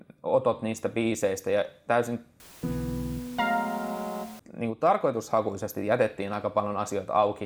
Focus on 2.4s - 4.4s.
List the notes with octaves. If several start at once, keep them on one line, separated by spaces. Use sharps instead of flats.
B1 D3 E3 B3
F#3 G#3 A3 F5 A#5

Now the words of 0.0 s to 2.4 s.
otot niistä biiseistä ja täysin